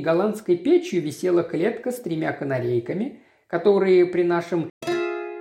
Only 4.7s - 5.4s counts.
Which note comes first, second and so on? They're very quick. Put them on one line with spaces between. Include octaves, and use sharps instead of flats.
E5 F4 G#4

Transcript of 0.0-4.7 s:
голландской печью висела клетка с тремя канарейками, которые при нашем